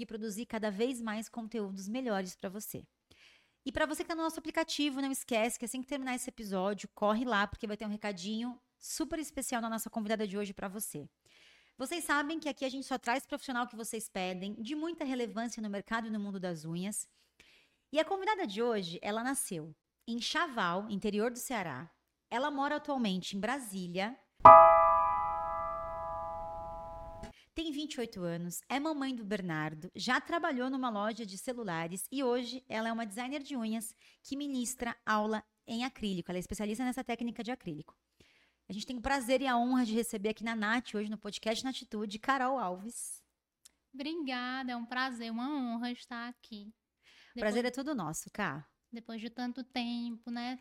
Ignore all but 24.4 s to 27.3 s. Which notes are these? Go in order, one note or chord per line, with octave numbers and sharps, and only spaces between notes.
E5 G#5 B5 D6 D#6